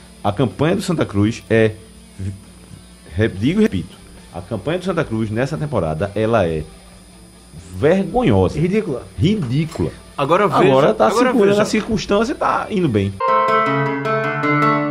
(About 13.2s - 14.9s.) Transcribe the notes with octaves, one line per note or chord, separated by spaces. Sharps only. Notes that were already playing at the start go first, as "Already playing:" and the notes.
Already playing: A#4 C5
A3
A3
C#3
C#3
A3
D3
D3
A3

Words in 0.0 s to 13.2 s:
a campanha do Santa Cruz é. Digo e repito. A campanha do Santa Cruz nessa temporada, ela é vergonhosa. Ridícula. Ridícula. Agora veja. Agora tá agora segurando veja, a circunstância e tá indo bem.